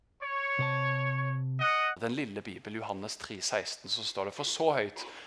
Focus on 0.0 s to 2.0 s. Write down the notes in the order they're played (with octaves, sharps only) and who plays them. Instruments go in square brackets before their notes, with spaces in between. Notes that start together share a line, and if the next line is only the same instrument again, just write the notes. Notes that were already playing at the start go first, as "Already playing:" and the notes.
[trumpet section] C#5
[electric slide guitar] C3 C5 A5
[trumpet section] D#5 F#5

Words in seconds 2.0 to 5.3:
Den lille Bibel, Johannes 3, 16, så står det For så høyt